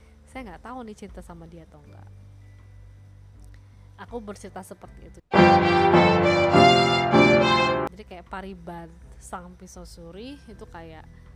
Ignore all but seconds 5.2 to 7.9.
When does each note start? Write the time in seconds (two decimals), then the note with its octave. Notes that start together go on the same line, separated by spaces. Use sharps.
5.33 G1 F2 F3 G4
5.63 G4
5.93 G1 F2 F3 A4
6.23 D5
6.53 D2 C3 F3 D4 F5
7.12 D2 C3 F3 D4 D5
7.42 C5